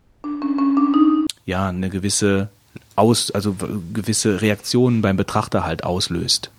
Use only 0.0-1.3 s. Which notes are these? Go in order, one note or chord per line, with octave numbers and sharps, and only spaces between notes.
D4
C#4
C#4
D4
D#4